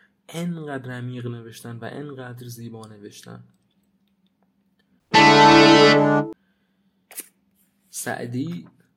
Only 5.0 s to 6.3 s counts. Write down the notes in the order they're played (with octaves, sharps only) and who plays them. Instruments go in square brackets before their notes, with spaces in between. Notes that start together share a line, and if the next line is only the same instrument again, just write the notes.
[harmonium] D3 G#3 D4 [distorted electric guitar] A3 [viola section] E4 A4 [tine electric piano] A5